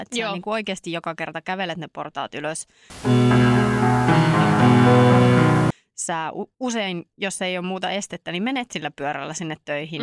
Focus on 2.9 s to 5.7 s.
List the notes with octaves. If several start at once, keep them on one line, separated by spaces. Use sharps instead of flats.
B2 G#3
C#2
G#3
B2
D#3 E3
G#2
G#2 B2
B3
F#2
D#3